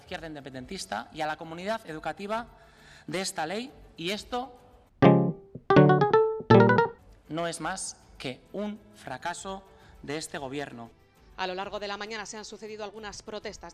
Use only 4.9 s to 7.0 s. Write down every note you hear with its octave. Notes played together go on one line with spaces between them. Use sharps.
C#3 F3 G#3 G4
G4
D3 F#3 F#4
F#4
G#4
A4
A#2 G3 A4
A#4
B4
A#4